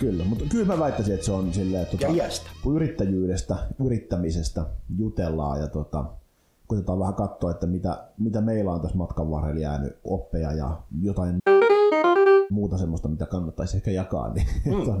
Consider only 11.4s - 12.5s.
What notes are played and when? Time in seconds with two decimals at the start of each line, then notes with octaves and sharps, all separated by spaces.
11.47 G4
11.61 A#4
11.69 G#4
11.92 D#4
12.04 F4
12.15 G4
12.26 G4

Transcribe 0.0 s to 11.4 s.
Kyllä, mutta kyllä mä väittäisin, että se on silleen, että kun yrittäjyydestä, yrittämisestä jutellaan ja tota, koitetaan vähän katsoa, että mitä, mitä meillä on tässä matkan varrella jäänyt oppeja ja jotain